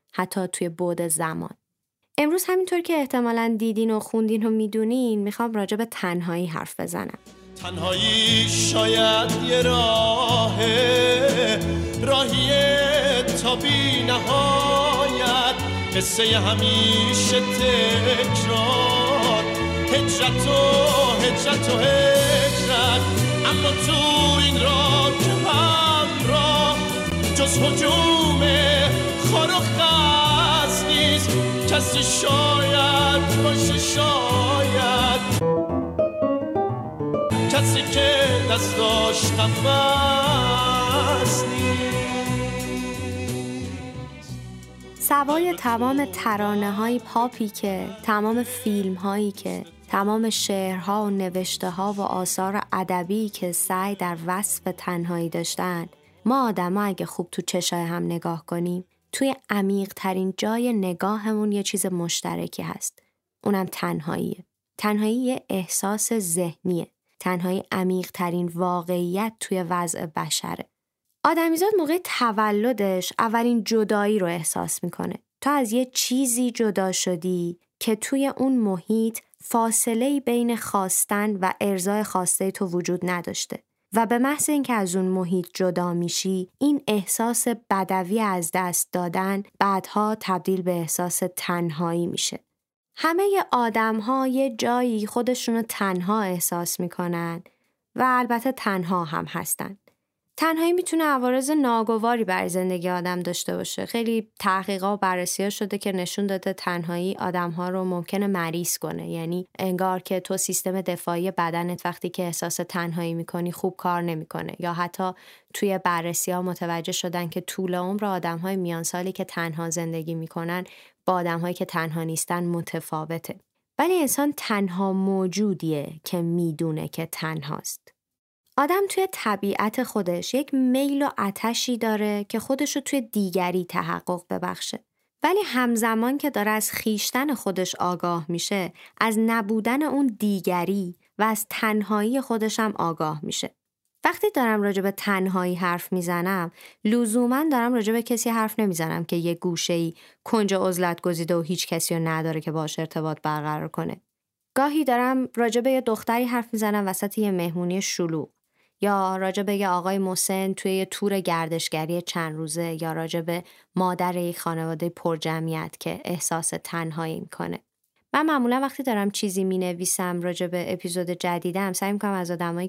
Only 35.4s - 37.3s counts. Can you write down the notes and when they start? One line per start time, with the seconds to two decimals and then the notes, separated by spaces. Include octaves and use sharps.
35.41 E3
35.56 E4
35.69 F2
35.82 E2
35.99 D#5
36.22 C#4
36.41 D#4
36.55 G4
36.69 B2
36.83 D#2
36.99 D3
37.14 D5